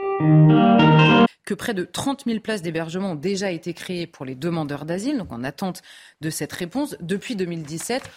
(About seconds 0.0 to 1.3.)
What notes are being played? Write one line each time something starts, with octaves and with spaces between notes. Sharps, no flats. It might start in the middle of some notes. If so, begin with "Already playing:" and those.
Already playing: G4
D#3
G3 A#3
D#3 A#4
C5
G3 A#3